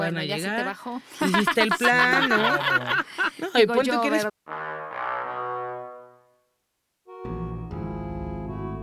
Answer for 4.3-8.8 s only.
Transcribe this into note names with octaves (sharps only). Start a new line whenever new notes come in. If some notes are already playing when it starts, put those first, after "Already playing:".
D#2
B1
B2
F#4 A#4
A#1 E3
G#1 C#2 F3 E4 G#4
G#2 A3 E4 F#4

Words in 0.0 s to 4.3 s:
bueno, van a ya se te llegar. bajó. Hiciste el plan, ¿no? No, y pon tú que eres ¿verdad?